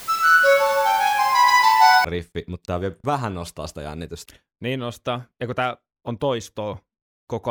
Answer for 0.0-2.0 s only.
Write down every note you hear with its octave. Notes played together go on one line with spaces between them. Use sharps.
E6
F#6
C#5
A5
G5
G#5
C6
B5
B5
A5
F#5